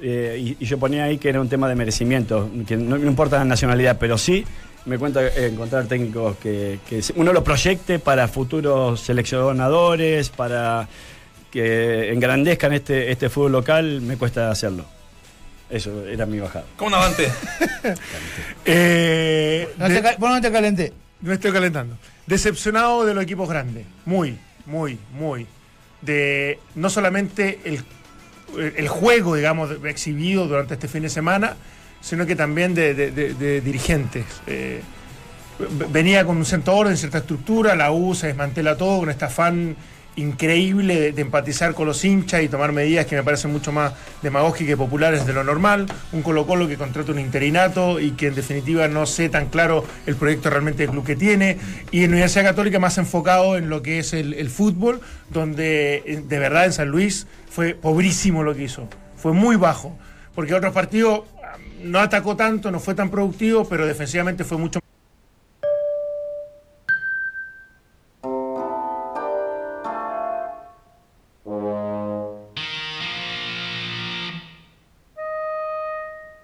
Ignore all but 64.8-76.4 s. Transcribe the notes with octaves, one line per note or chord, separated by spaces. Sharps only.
D5
G6
C3
B3 E4 A4
D4 G4 A#4 G5
A3 F4 G#4 F5
G#2
D#3
F3 A#3
D#5